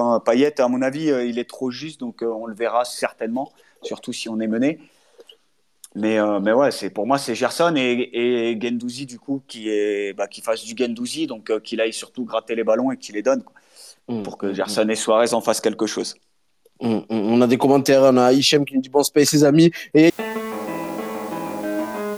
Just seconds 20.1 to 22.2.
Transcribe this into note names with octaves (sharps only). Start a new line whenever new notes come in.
A3
A3
G#2
E3
G#2
A3
G#2
E3
G#2
D#4
A2
G#3